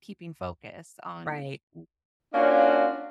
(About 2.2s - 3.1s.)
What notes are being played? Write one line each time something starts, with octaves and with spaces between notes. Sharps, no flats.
A#3 C#4 D4 F4 F#4 D5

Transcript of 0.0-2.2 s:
keeping focus on right